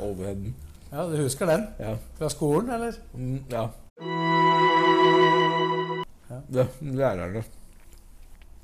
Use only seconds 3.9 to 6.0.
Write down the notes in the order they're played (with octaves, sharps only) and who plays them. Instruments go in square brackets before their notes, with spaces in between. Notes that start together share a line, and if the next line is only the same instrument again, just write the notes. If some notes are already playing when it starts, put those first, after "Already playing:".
[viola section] E3 F#4 B5